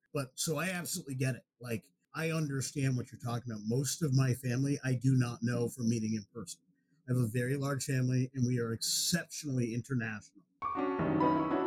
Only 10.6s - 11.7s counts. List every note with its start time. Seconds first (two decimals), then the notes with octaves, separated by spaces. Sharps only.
10.62 C#6 D6
10.75 C#4 D4 F#4
10.99 F#1 C2 D#3 F#3
11.20 C#4 D#4 B4 B5
11.36 E4 C#6
11.50 D4 E4 F#4 C#5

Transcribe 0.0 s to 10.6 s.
But so I absolutely get it. Like I understand what you're talking about. Most of my family I do not know from meeting in person. I have a very large family and we are exceptionally international.